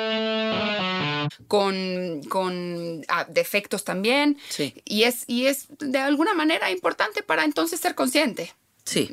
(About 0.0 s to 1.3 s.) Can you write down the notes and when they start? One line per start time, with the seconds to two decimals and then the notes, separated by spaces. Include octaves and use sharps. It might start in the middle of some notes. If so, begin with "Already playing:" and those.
Already playing: A3
0.52 F#3
0.60 G#3
0.80 F#3
1.00 D3